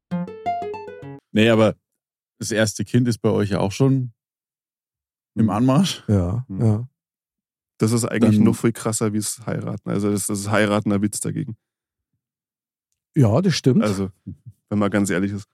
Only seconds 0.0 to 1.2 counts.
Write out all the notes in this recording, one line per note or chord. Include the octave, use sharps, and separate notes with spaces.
F3
A4
F5
G#4
A5
B4
C#3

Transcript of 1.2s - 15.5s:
Nee, aber das erste Kind ist bei euch ja auch schon im Anmarsch. Ja, Mhm. ja. Das ist eigentlich Dann- noch viel krasser wie das Heiraten. Also das, das ist Heiraten ein Witz dagegen. Ja, das stimmt. Also wenn man ganz ehrlich ist.